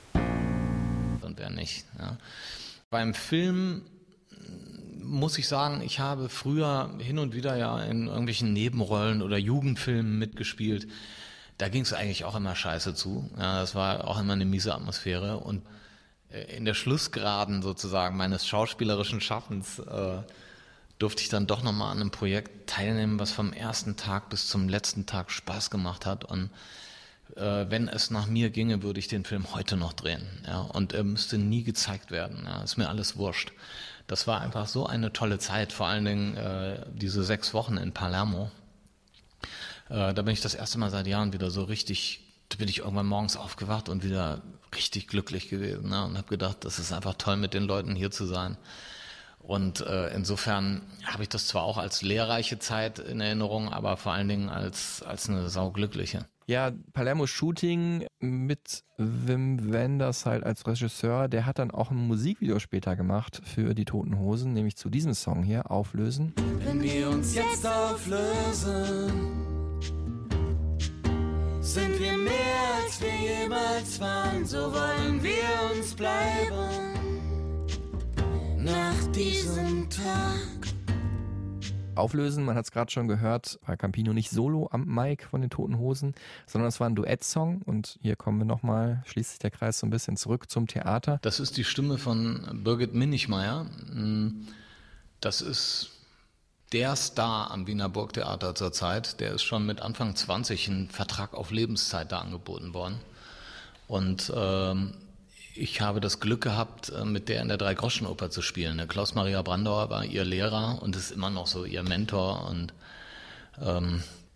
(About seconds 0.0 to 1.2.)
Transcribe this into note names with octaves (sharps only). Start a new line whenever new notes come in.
A#1 F#2 C3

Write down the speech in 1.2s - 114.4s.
und wer nicht. Ja? Beim Film muss ich sagen, ich habe früher hin und wieder ja in irgendwelchen Nebenrollen oder Jugendfilmen mitgespielt. Da ging es eigentlich auch immer scheiße zu. Ja, das war auch immer eine miese Atmosphäre. Und äh, in der Schlussgraden sozusagen meines schauspielerischen Schaffens äh, durfte ich dann doch nochmal an einem Projekt teilnehmen, was vom ersten Tag bis zum letzten Tag Spaß gemacht hat. Und äh, wenn es nach mir ginge, würde ich den Film heute noch drehen. Ja, und er müsste nie gezeigt werden. Ja, ist mir alles wurscht. Das war einfach so eine tolle Zeit, vor allen Dingen äh, diese sechs Wochen in Palermo. Äh, da bin ich das erste Mal seit Jahren wieder so richtig, da bin ich irgendwann morgens aufgewacht und wieder richtig glücklich gewesen ne? und habe gedacht, das ist einfach toll, mit den Leuten hier zu sein. Und äh, insofern habe ich das zwar auch als lehrreiche Zeit in Erinnerung, aber vor allen Dingen als, als eine sauglückliche. Ja, Palermo Shooting mit Wim Wenders halt als Regisseur, der hat dann auch ein Musikvideo später gemacht für die Toten Hosen, nämlich zu diesem Song hier, Auflösen. Wenn wir uns jetzt auflösen, jemals waren, so wollen wir uns bleiben. Nach diesem Tag. Auflösen, man hat es gerade schon gehört, war Campino nicht solo am Mic von den Toten Hosen, sondern es war ein Duettsong und hier kommen wir nochmal, schließt sich der Kreis so ein bisschen zurück zum Theater. Das ist die Stimme von Birgit Minichmeier. Das ist der Star am Wiener Burgtheater zurzeit. Der ist schon mit Anfang 20 ein Vertrag auf Lebenszeit da angeboten worden. Und ähm, ich habe das Glück gehabt, äh, mit der in der Dreigroschenoper zu spielen. Klaus-Maria Brandauer war ihr Lehrer und ist immer noch so ihr Mentor und ähm,